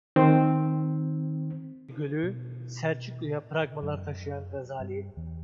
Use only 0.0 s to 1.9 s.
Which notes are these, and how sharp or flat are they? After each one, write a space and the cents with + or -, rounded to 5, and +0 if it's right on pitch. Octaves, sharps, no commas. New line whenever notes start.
D#3 +0 C4 +0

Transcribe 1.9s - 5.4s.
gölü Selçuklu'ya pragmalar taşıyan Gazali,